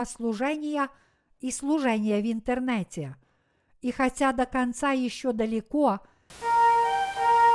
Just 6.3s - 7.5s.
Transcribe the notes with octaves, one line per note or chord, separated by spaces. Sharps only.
A#4
G5
A#4